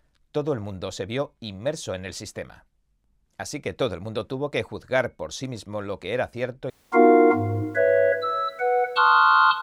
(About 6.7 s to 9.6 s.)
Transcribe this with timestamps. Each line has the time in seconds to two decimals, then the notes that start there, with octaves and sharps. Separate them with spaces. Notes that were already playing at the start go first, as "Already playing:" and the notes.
6.94 B3 D#4 F4 F#4 A#4 F5
7.33 G#2
7.75 B4 C#5 E5
8.22 E6
8.59 B4 F#5
8.96 A5 C6 C#6 D#6 F6 F#6